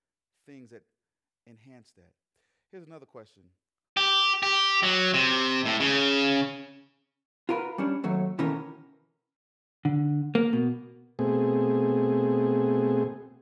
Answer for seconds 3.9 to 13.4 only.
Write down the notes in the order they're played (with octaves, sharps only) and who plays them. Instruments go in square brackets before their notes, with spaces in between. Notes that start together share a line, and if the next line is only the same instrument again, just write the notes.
[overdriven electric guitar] G4
G4
F#3
C3
A2
C#3
[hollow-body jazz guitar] F4 F#4 A#4 B4
G3 C#4 D4
D#2 F#3 A3
B2 D#3 E3 A3 C#4 A#4
D3
A#3
B2
[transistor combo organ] B2 A3 C4 G#4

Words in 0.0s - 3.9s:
things that enhance that? Here's another question